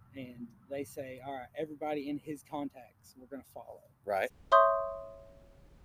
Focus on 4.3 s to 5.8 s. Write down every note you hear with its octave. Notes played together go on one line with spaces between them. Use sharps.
C#5 E5 C6 C#6 D#6 G6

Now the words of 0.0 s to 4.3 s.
and they say, "All right, everybody in his contacts, we're going to follow." Right.